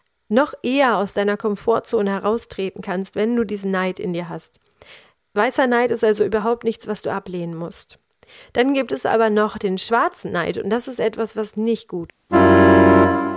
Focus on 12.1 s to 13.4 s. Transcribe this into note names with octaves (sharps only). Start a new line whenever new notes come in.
F#2 G3 E4 F4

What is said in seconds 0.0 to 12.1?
noch eher aus deiner Komfortzone heraustreten kannst, wenn du diesen Neid in dir hast. Weißer Neid ist also überhaupt nichts, was du ablehnen musst. Dann gibt es aber noch den schwarzen Neid und das ist etwas, was nicht gut